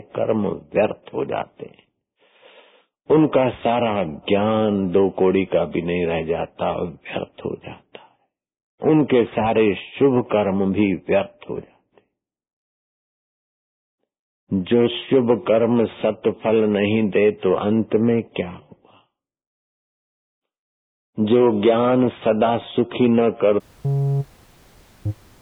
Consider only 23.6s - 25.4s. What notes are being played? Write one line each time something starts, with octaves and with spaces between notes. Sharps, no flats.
C#3
G#2